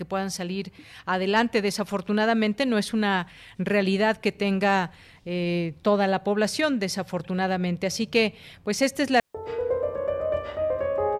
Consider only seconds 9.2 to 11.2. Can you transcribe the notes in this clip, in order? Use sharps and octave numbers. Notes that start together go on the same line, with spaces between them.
A4
A#4
B4
C5
D5
C#5
D5
D#5
D5
D#5
C5
C#5
G#4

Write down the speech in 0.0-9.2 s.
puedan salir adelante. Desafortunadamente no es una realidad que tenga eh, toda la población, desafortunadamente. Así que, pues esta es la